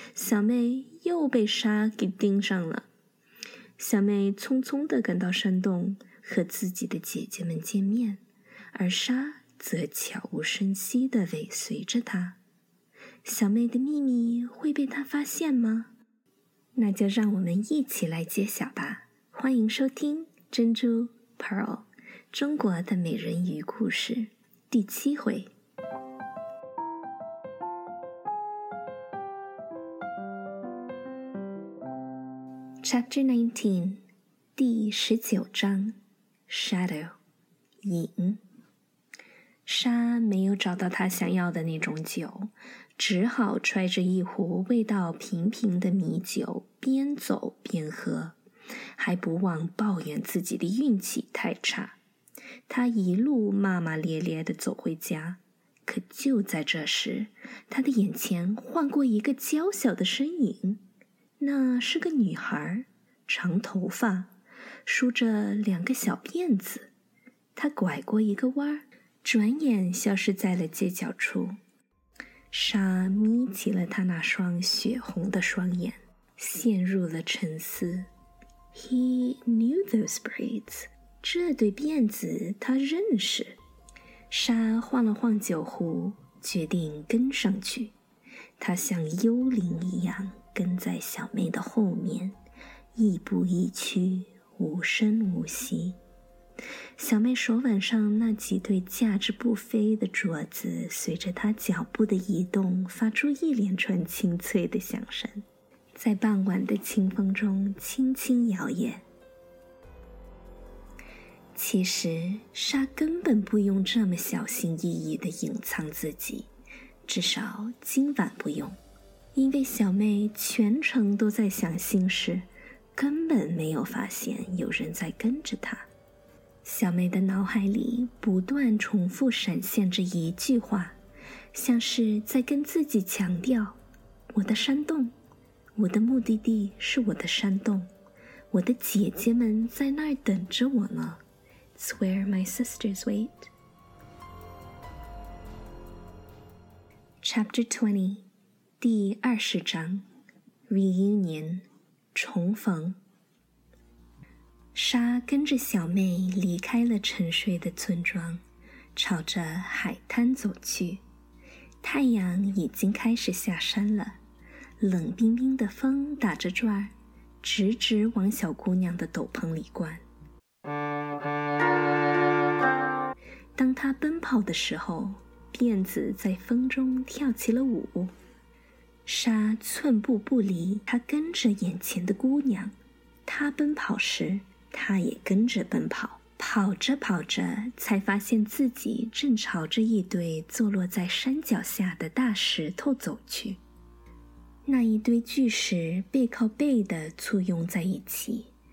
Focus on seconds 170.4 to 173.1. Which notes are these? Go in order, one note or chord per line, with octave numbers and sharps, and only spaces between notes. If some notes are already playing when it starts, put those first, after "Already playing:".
D3
D3
F4 A#4
F4
C4 C5 D6